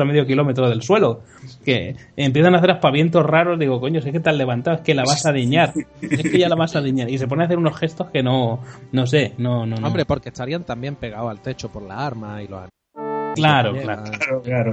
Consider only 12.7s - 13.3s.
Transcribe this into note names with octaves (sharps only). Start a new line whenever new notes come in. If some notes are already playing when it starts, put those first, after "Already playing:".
D3 A3 D4 A4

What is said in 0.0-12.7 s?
a medio kilómetro del suelo. Que empiezan a hacer aspavientos raros. Digo, coño, si es que te has levantado, es que la vas a diñar, es que ya la vas a diñar. Y se pone a hacer unos gestos que no, no sé, no, no, no. Hombre, porque estarían también pegados al techo por la arma y los anillos.